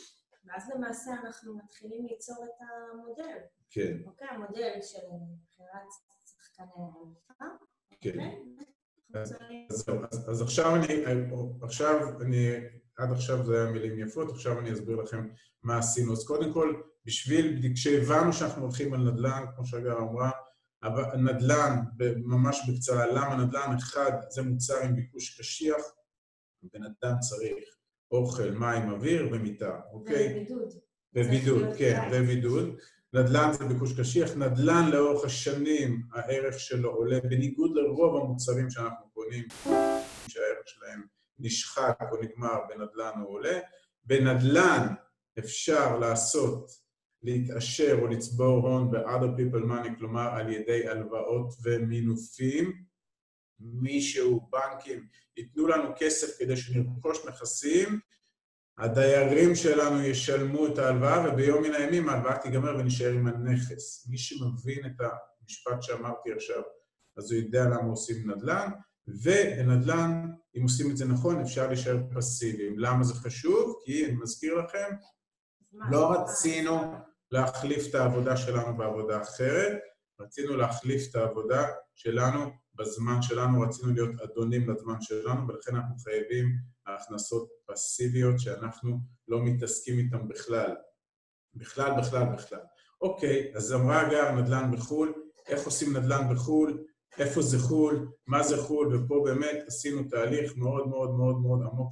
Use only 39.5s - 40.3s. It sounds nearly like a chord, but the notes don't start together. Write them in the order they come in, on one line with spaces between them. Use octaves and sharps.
C#4 E4 G4 E5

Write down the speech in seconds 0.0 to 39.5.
ואז למעשה אנחנו מתחילים ליצור את המודל. כן. אוקיי, המודל של בחירת שחקני אלופה. כן. אוקיי? אז, עכשיו אני, עכשיו אני, עד עכשיו זה היה מילים יפות, עכשיו אני אסביר לכם מה עשינו. אז קודם כל, בשביל, כשהבנו שאנחנו הולכים על נדל"ן, כמו שהגר אמרה, נדל"ן, ממש בקצרה, למה נדל"ן? אחד, זה מוצר עם ביקוש קשיח, בן אדם צריך אוכל, מים, אוויר ומיטה, אוקיי? ובידוד. ובידוד, כן, ובידוד. נדל"ן זה ביקוש קשיח, נדל"ן לאורך השנים, הערך שלו עולה, בניגוד לרוב המוצרים שאנחנו קונים,